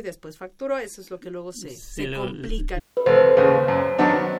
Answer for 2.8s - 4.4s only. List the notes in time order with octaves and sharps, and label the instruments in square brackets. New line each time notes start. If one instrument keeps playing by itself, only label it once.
[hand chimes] B4
[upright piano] F1 [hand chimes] C5
[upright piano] D#2 C#3
F#2
D#3 F#3 B3 D4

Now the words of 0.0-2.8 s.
y después facturo, eso es lo que luego se, se complica,